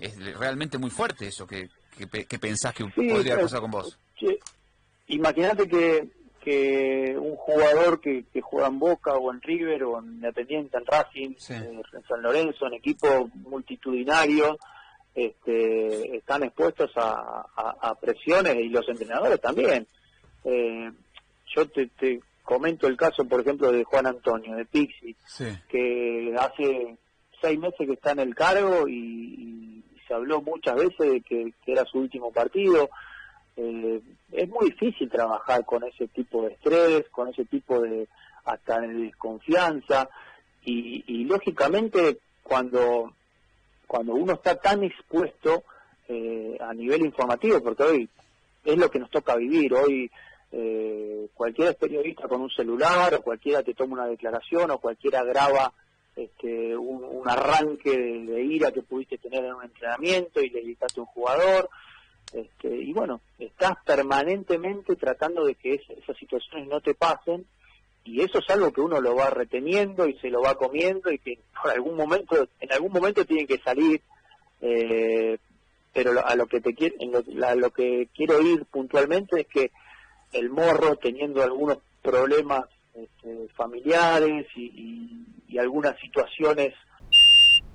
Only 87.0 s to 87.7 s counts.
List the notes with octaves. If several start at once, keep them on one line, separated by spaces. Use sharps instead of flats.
F7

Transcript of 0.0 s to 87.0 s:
Es realmente muy fuerte eso que, que, pensás que podría pasar con vos. Imagínate que, que un jugador que, que, juega en Boca o en River o en Independiente, en Racing, eh, en San Lorenzo, en equipo multitudinario, este, están expuestos a, presiones y los entrenadores también. Eh, yo te, comento el caso, por ejemplo, de Juan Antonio, de Pixi, que hace seis meses que está en el cargo y, se habló muchas veces de que, era su último partido. Eh, es muy difícil trabajar con ese tipo de estrés, con ese tipo de hasta de desconfianza. y, y lógicamente cuando cuando uno está tan expuesto eh, a nivel informativo, porque hoy es lo que nos toca vivir, hoy eh, cualquiera es periodista con un celular, o cualquiera te toma una declaración, o cualquiera graba este, un, arranque de, ira que pudiste tener en un entrenamiento y le gritaste a un jugador, este, y bueno, estás permanentemente tratando de que esas situaciones no te pasen, y eso es algo que uno lo va reteniendo y se lo va comiendo y que por algún momento en algún momento tiene que salir eh, pero a lo que te quiero a lo que quiero ir puntualmente es que el morro teniendo algunos problemas este, familiares y, algunas situaciones